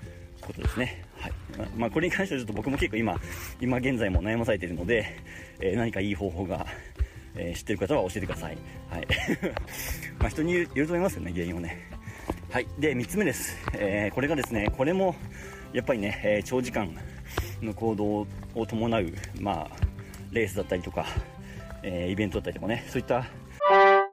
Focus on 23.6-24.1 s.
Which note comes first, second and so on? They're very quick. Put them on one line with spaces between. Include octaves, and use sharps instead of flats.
D5 B5 G4